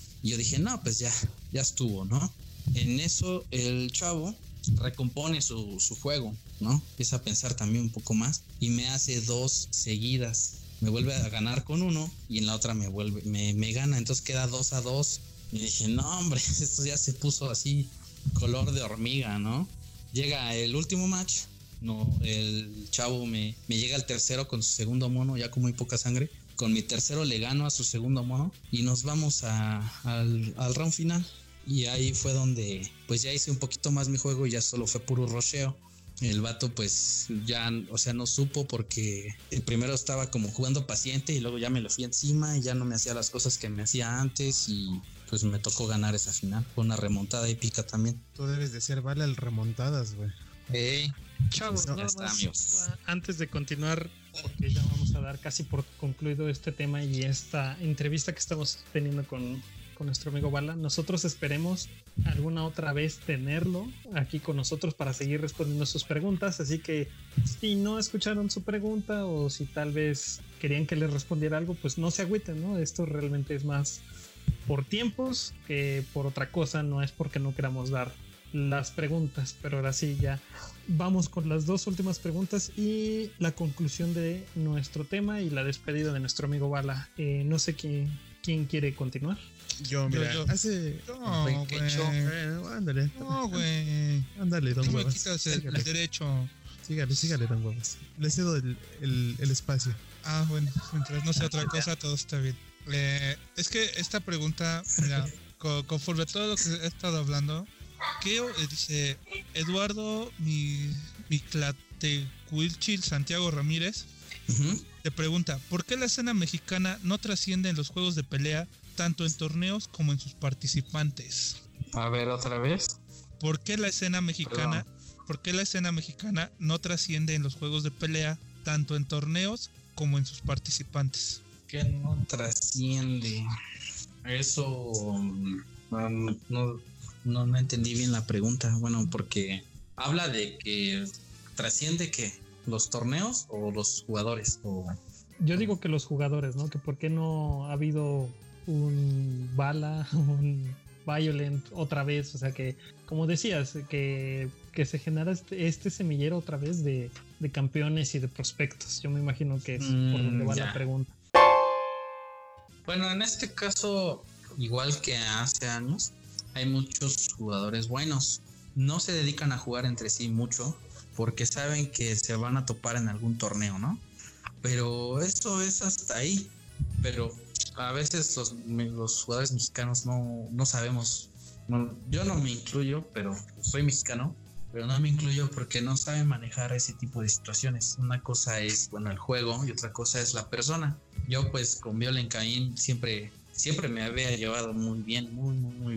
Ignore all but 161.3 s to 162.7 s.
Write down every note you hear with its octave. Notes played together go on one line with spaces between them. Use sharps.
C5 D5 G#5 A5 C6 C#6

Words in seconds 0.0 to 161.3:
Y yo dije, no, pues ya, ya estuvo, ¿no? En eso el chavo recompone su, su juego, ¿no? Empieza a pensar también un poco más y me hace dos seguidas. Me vuelve a ganar con uno y en la otra me vuelve, me, me gana, entonces queda dos a dos. Y dije, no, hombre, esto ya se puso así color de hormiga, ¿no? Llega el último match, no, el chavo me, me llega al tercero con su segundo mono, ya con muy poca sangre. Con mi tercero le gano a su segundo mono y nos vamos a- al, al round final. Y ahí fue donde pues ya hice un poquito más mi juego y ya solo fue puro rocheo. El vato pues ya, o sea, no supo porque primero estaba como jugando paciente y luego ya me lo fui encima y ya no me hacía las cosas que me hacía antes y pues me tocó ganar esa final. Fue una remontada épica también. Tú debes de ser vale al remontadas, güey. Eh, Chavos, Ya nada está, más, amigos. antes de continuar, porque ya vamos a dar casi por concluido este tema y esta entrevista que estamos teniendo con, con nuestro amigo Bala, nosotros esperemos alguna otra vez tenerlo aquí con nosotros para seguir respondiendo sus preguntas. Así que si no escucharon su pregunta o si tal vez querían que les respondiera algo, pues no se agüiten, ¿no? Esto realmente es más por tiempos que por otra cosa, no es porque no queramos dar las preguntas, pero ahora sí ya vamos con las dos últimas preguntas y la conclusión de nuestro tema y la despedida de nuestro amigo Bala. Eh, no sé quién, quién quiere continuar. Yo, mira, yo. hace. No, Güey, ándale. No, güey. Ándale, don me Huevos. quitas el, derecho. sígale, sígale, don Huevos. Le cedo el, el, el espacio. Ah, bueno, mientras no sea otra cosa, todo está bien. Eh, es que esta pregunta, mira, co- conforme a todo lo que he estado hablando, ¿qué eh, dice Eduardo mi, Miclatecuilchil Santiago Ramírez? Ujú. Te pregunta, ¿por qué la escena mexicana no trasciende en los juegos de pelea tanto en torneos como en sus participantes? A ver, otra vez. ¿Por qué la escena mexicana, por qué la escena mexicana no trasciende en los juegos de pelea tanto en torneos como en sus participantes? que no trasciende. Eso no, no, no, no entendí bien la pregunta. Bueno, porque habla de que trasciende que los torneos o los jugadores o Yo digo que los jugadores, ¿no? Que por qué no ha habido un Bala, un Violent otra vez, o sea que, como decías, que, que se genera este, este semillero otra vez de, de campeones y de prospectos. Yo me imagino que es por Mm, donde va la pregunta.